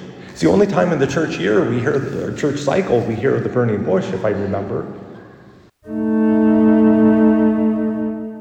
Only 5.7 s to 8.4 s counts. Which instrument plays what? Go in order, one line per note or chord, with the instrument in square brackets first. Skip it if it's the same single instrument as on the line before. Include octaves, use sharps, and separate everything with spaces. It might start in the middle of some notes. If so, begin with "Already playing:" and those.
[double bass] A3 D#4